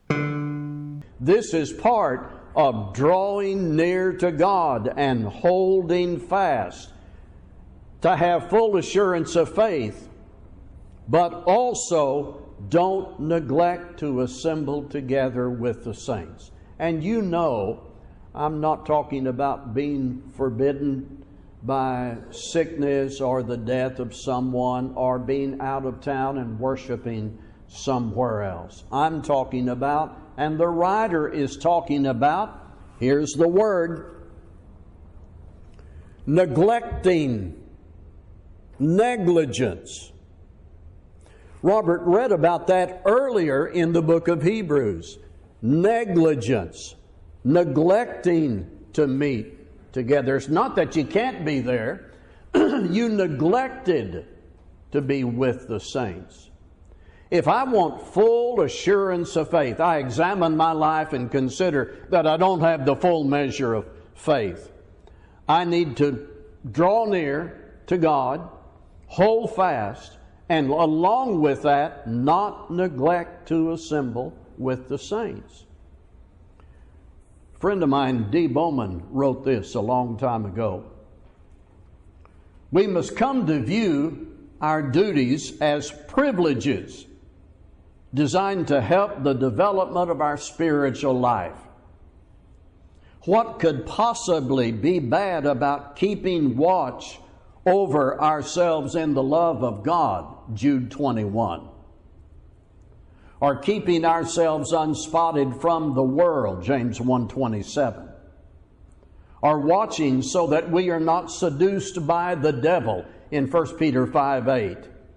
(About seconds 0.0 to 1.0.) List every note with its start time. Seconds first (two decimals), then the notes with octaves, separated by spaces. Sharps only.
0.10 D3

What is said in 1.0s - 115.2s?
this is part of drawing near to God and holding fast, to have full assurance of faith, but also don't neglect to assemble together with the saints. And you know, I'm not talking about being forbidden by sickness or the death of someone or being out of town and worshiping somewhere else. I'm talking about, and the writer is talking about, here's the word neglecting, negligence. Robert read about that earlier in the book of Hebrews. Negligence, neglecting to meet together. It's not that you can't be there, you neglected to be with the saints. If I want full assurance of faith, I examine my life and consider that I don't have the full measure of faith. I need to draw near to God, hold fast, and along with that, not neglect to assemble with the saints. Friend of mine, D. Bowman, wrote this a long time ago. We must come to view our duties as privileges designed to help the development of our spiritual life. What could possibly be bad about keeping watch over ourselves in the love of God? Jude 21 or keeping ourselves unspotted from the world, James 127. Or watching so that we are not seduced by the devil in 1 Peter 5 8.